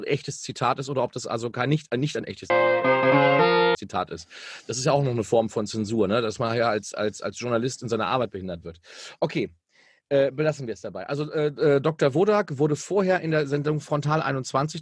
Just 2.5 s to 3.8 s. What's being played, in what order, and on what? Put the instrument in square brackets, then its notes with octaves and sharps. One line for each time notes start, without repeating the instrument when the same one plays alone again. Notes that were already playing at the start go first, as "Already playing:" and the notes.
Already playing: [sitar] A#2 [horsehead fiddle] C5
[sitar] C3 [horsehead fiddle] C5
[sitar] C3
C#3
[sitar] F3 [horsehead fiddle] A#4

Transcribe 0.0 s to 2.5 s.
echtes Zitat ist oder ob das also gar nicht, nicht ein echtes